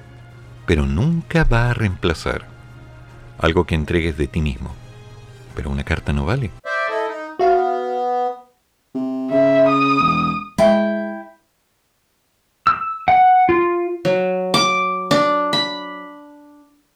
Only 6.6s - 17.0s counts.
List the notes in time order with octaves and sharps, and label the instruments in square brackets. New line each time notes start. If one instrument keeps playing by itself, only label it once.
[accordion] C5 D5 E5
E4 A4 D#5
D#4
[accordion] B3 [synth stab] F#4 F5
[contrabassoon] C3
[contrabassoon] C#3 [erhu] E5
[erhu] D#6
[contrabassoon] E1
[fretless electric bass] G#3 [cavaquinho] E4 G5
[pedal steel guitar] E6
F#5
F4
[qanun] F#3
D6
D4
B5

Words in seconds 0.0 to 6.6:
Pero nunca va a reemplazar algo que entregues de ti mismo. Pero una carta no vale.